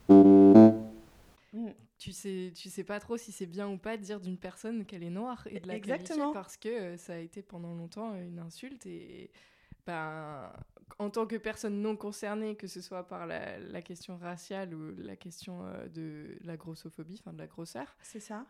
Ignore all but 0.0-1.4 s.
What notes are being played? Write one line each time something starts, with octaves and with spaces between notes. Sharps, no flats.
G2
G2
A2